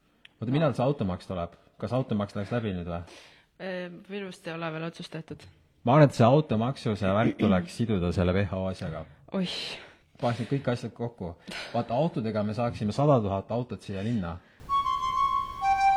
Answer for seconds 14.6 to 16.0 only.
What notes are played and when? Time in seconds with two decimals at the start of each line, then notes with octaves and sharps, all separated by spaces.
14.70 C#6
14.84 C6
15.00 C6
15.16 C#6
15.62 G5
15.77 G5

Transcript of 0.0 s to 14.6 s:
oota, millal see automaks tuleb? kas automaks läks läbi nüüd või? minu arust ei ole veel otsust tehtud. ma arvan, et see automaksu, see värk tuleks siduda selle WHO asjaga. oih paneks need kõik asjad kokku. vaata, autodega me saaksime sada tuhat autot siia linna.